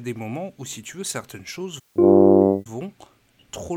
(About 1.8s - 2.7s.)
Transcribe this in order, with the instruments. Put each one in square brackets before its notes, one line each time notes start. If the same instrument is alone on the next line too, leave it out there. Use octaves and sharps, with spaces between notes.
[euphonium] G2 [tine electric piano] F4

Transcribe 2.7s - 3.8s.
vont trop